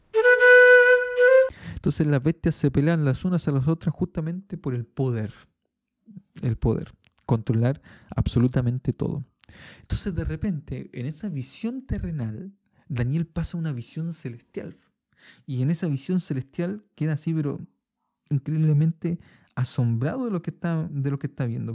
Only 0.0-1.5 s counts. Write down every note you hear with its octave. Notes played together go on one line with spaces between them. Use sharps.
A4
B4
B4
B4
C5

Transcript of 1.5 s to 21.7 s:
Entonces las bestias se pelean las unas a las otras justamente por el poder, el poder, controlar absolutamente todo. Entonces de repente, en esa visión terrenal, Daniel pasa a una visión celestial. Y en esa visión celestial queda así, pero increíblemente asombrado de lo que está, de lo que está viendo.